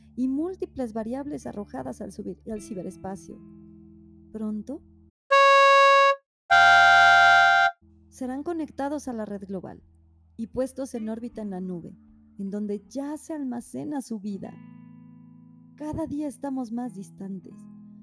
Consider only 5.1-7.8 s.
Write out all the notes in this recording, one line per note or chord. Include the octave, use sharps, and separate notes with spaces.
C#5
F5 G5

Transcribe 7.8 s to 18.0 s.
serán conectados a la red global y puestos en órbita en la nube, en donde ya se almacena su vida. Cada día estamos más distantes.